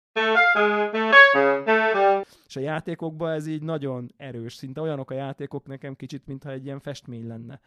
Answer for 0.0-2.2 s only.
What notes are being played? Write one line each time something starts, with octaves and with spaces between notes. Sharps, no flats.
A3
F5
G#3
A3
C#5
C#3
A3
G3